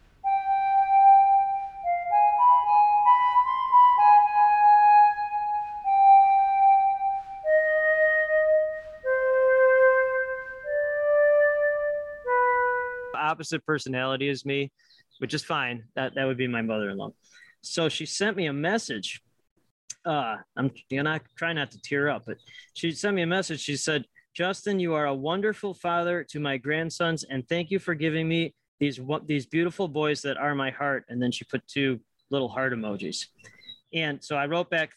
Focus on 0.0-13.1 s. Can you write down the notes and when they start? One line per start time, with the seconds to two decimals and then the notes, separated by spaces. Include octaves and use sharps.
0.24 G5
1.84 F5
2.11 G#5
2.37 B5
2.64 G#5
3.04 B5
3.44 C6
3.71 B5
3.97 G#5
4.24 G#5
5.85 G5
7.44 D#5
9.04 C5
10.64 D5
12.25 B4